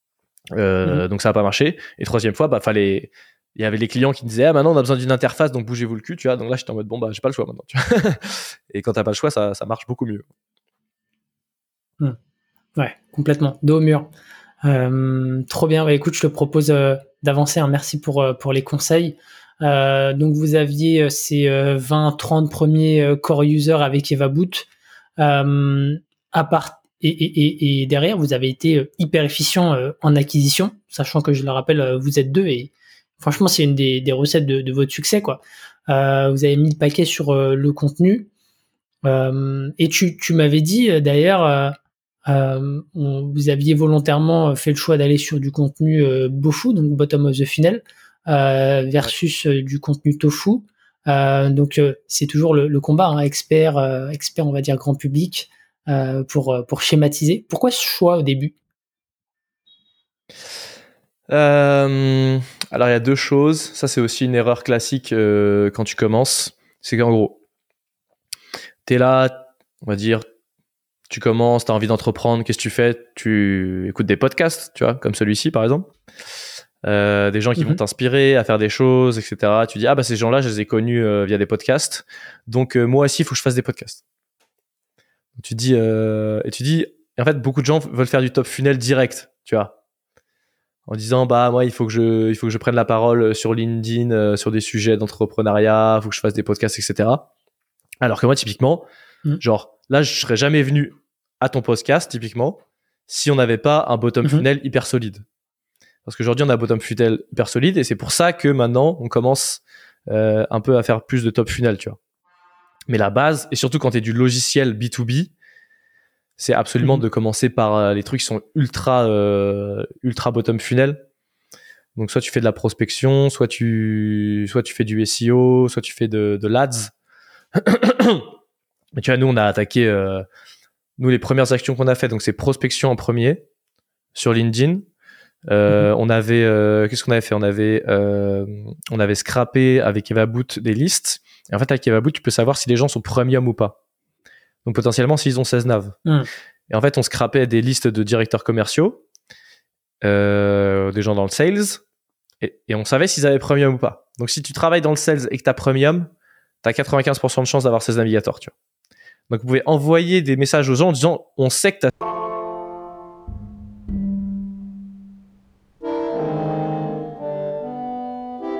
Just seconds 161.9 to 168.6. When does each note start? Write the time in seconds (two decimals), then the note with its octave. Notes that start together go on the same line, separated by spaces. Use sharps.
162.01 F3 A3 C#6
163.28 G#2
163.89 G3
165.83 D4 E4 A#4
166.12 D3 D#3 G#3 A#3 C4
167.18 D3 G3 D4
167.60 B3
168.41 C4 E4 G4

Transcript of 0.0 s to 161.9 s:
euh, mhm. donc ça a pas marché. Et troisième fois, bah fallait il y avait les clients qui disaient ah maintenant on a besoin d'une interface donc bougez-vous le cul tu vois. Donc là j'étais en mode bon bah j'ai pas le choix maintenant et quand t'as pas le choix ça, marche beaucoup mieux. Hmm. ouais complètement. Dos au mur. Euh, trop bien. Bah, écoute je te propose euh, d'avancer hein. merci pour euh, pour les conseils. Donc vous aviez ces 20-30 premiers core users avec EvaBoot à et, derrière, vous avez été hyper efficient en acquisition, sachant que je le rappelle, vous êtes deux et Franchement, c'est une des, recettes de, votre succès, quoi. Euh, vous avez mis le paquet sur euh, le contenu. Euh, et tu, m'avais dit d'ailleurs, vous aviez volontairement fait le choix d'aller sur du contenu bofu, donc bottom of the funnel, versus du contenu tofu. donc c'est toujours le, combat, hein, expert, expert, on va dire grand public, pour pour schématiser. Pourquoi ce choix au début? Euh, alors il y a deux choses. Ça c'est aussi une erreur classique euh, quand tu commences. C'est qu'en gros, tu es là, on va dire, tu commences, tu as envie d'entreprendre, qu'est-ce que tu fais? Tu écoutes des podcasts, tu vois, comme celui-ci par exemple. Euh, des gens qui vont mhm. t'inspirer à faire des choses, etc. Tu dis ah bah ces gens-là, je les ai connus euh, via des podcasts, donc euh, moi aussi il faut que je fasse des podcasts. Tu dis et tu dis en fait beaucoup de gens veulent faire du top funnel direct, tu vois en disant bah moi il faut que je il faut que je prenne la parole euh, sur LinkedIn euh, sur des sujets d'entrepreneuriat, faut que je fasse des podcasts etc. Alors que moi typiquement, mm. genre là je serais jamais venu à ton podcast typiquement si on n'avait pas un bottom mm-hmm. funnel hyper solide. Parce qu'aujourd'hui on a un bottom funnel hyper solide et c'est pour ça que maintenant on commence euh, un peu à faire plus de top funnel tu vois. Mais la base et surtout quand tu es du logiciel B2B, c'est absolument mhm. de commencer par euh, les trucs qui sont ultra euh, ultra bottom funnel. Donc soit tu fais de la prospection, soit tu soit tu fais du SEO, soit tu fais de, de l'ads. Mais tu vois, nous on a attaqué euh, nous les premières actions qu'on a fait, donc c'est prospection en premier sur LinkedIn. Euh, mhm. On avait qu'est-ce qu'on avait fait? On avait on avait scrappé avec EvaBoot des listes. Et en fait avec EvaBoot tu peux savoir si les gens sont premium ou pas. Donc potentiellement s'ils ont 16 naves. Hmm. Et en fait, on scrapait des listes de directeurs commerciaux, euh, des gens dans le sales, et, on savait s'ils avaient premium ou pas. Donc si tu travailles dans le sales et que tu as premium, tu as 95% de chance d'avoir 16 navigateurs. Tu vois. Donc vous pouvez envoyer des messages aux gens en disant on sait que tu as